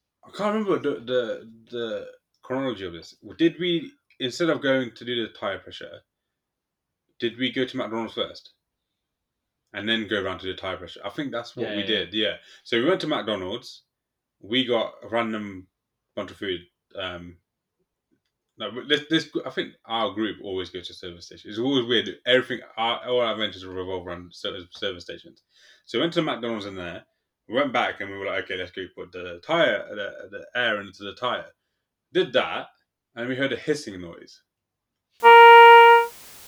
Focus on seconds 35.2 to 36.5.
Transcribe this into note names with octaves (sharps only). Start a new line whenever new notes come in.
A#4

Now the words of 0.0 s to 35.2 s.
I can't remember the the the chronology of this. Did we instead of going to do the tire pressure, did we go to McDonald's first? And then go around to the tire pressure. I think that's what Yeah, we yeah, did. Yeah. So we went to McDonald's. We got a random bunch of food. Um, no, this, this I think our group always goes to service stations. It's always weird. Everything, our, all our adventures revolve around service, service stations. So we went to McDonald's in there. We went back and we were like, okay, let's go put the tire, the, the air into the tire. Did that, and we heard a hissing noise.